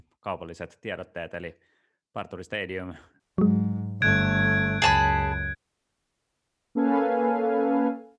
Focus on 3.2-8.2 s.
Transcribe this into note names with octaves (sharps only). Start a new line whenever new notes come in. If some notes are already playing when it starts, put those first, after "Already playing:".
G#2 F#3 G#3
G1 A3 F#6 G#6 D7
C#2 F#2 G#4 A5 B5
A#3 C#4 A4 B4 F5 G#5